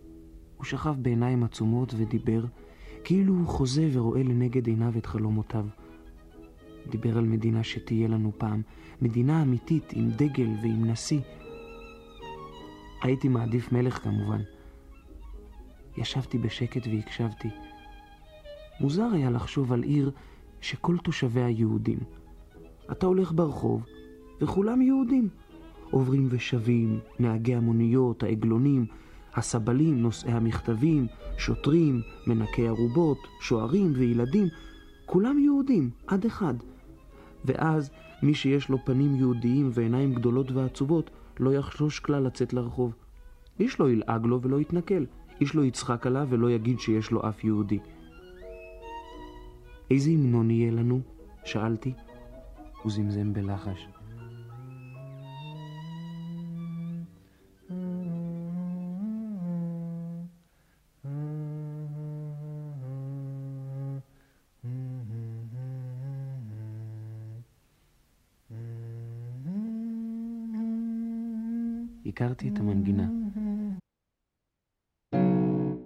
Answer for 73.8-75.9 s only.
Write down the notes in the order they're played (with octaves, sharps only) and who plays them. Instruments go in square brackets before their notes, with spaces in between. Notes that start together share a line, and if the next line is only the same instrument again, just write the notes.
[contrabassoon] B1 [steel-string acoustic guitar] C#3 F#3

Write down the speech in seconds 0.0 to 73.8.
הוא שכב בעיניים עצומות ודיבר, כאילו הוא חוזה ורואה לנגד עיניו את חלומותיו. דיבר על מדינה שתהיה לנו פעם, מדינה אמיתית עם דגל ועם נשיא. הייתי מעדיף מלך כמובן. ישבתי בשקט והקשבתי. מוזר היה לחשוב על עיר שכל תושביה יהודים. אתה הולך ברחוב, וכולם יהודים. עוברים ושבים, נהגי המוניות, העגלונים, הסבלים, נושאי המכתבים, שוטרים, מנקי ערובות, שוערים וילדים, כולם יהודים, עד אחד. ואז מי שיש לו פנים יהודיים ועיניים גדולות ועצובות, לא יחשוש כלל לצאת לרחוב. איש לא ילעג לו ולא יתנכל, איש לא יצחק עליו ולא יגיד שיש לו אף יהודי. איזה המנון יהיה לנו? שאלתי. הוא זמזם בלחש. הכרתי את המנגינה.